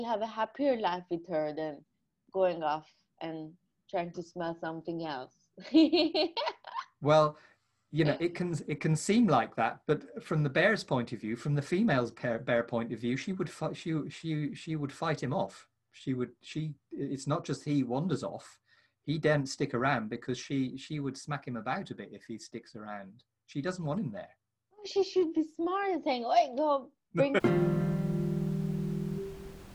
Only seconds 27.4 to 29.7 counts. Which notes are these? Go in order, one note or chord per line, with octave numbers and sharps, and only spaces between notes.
D#3 F3 G3 A3 A#3 F4